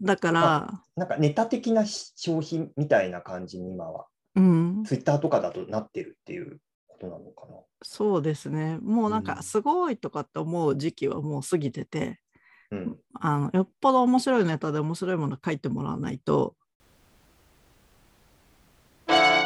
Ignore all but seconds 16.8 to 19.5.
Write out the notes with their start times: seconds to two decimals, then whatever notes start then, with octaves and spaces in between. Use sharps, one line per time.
19.09 D3 F3 E4 F#5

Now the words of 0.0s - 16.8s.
だから、なんかネタ的な商品みたいな感じに今は、うん、ツイッターとかだとなってるっていうことなのかな。そうですね。もうなんかうんすごいとかって思う時期はもう過ぎてて、うん。あの、よっぽど面白いネタで面白いもの書いてもらわないと、